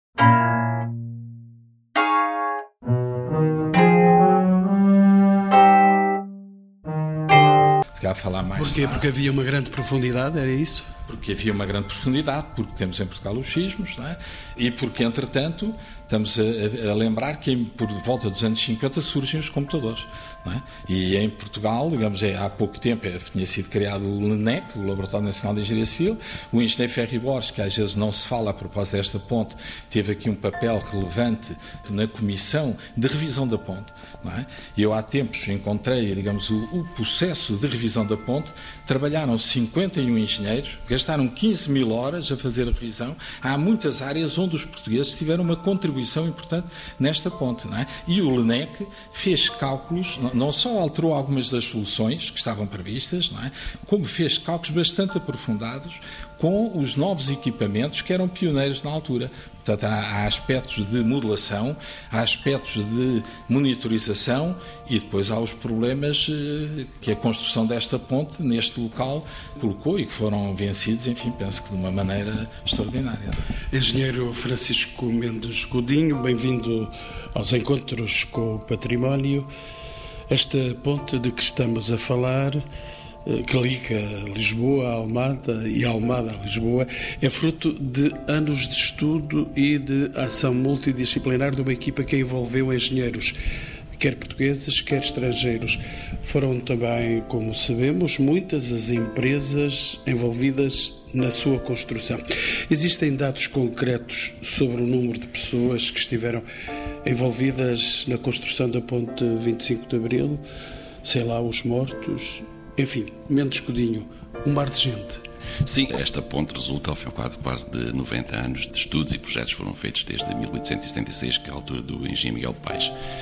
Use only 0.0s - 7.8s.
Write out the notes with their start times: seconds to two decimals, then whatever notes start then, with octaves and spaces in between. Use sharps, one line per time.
0.18 A#2 A#3 C#4 E4
1.96 D#4 G#4 C#5 F5
2.85 B2
3.29 D#3
3.74 F3 C4 E4 G#4
4.18 F#3
4.63 G3
5.51 D#4 G4 C5 E5
6.85 D#3
7.29 D3 G4 C5 D#5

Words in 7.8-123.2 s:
cá, falar mais. Porquê? Porque havia uma grande profundidade, era isso? Porque havia uma grande profundidade, porque temos em Portugal os sismos, é? e porque, entretanto, estamos a, a, lembrar que por volta dos anos 50 surgem os computadores. É? E em Portugal, digamos, é, há pouco tempo é, tinha sido criado o LENEC, o Laboratório Nacional de Engenharia Civil. O engenheiro Ferri Borges, que às vezes não se fala a propósito desta ponte, teve aqui um papel relevante na comissão de revisão da ponte. É? Eu há tempos encontrei, digamos, o, o processo de revisão da ponte. Trabalharam 51 engenheiros, gastaram 15 mil horas a fazer a revisão. Há muitas áreas onde os portugueses tiveram uma contribuição importante nesta ponte. É? E o LENEC fez cálculos, não só alterou algumas das soluções que estavam previstas, é? como fez cálculos bastante aprofundados com os novos equipamentos que eram pioneiros na altura. Portanto, há, há, aspectos de modelação, há aspectos de monitorização e depois há os problemas eh, que a construção desta ponte neste local colocou e que foram vencidos, enfim, penso que de uma maneira extraordinária. Engenheiro Francisco Mendes Godinho, bem-vindo aos encontros com o património. Esta ponte de que estamos a falar que liga Lisboa a Almada e Almada a Lisboa, é fruto de anos de estudo e de ação multidisciplinar de uma equipa que envolveu engenheiros, quer portugueses, quer estrangeiros. Foram também, como sabemos, muitas as empresas envolvidas na sua construção. Existem dados concretos sobre o número de pessoas que estiveram envolvidas na construção da ponte 25 de Abril, sei lá, os mortos, enfim, Mendes Codinho, um mar de gente. Sim, esta ponte resulta, ao fim e ao cabo, quase de 90 anos de estudos e projetos foram feitos desde 1876, que é a altura do engenheiro Miguel Paes.